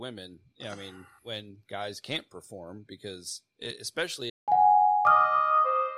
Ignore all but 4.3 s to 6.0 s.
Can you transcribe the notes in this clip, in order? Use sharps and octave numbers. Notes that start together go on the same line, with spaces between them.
F#5 G#5
D#5 D6 F6
C5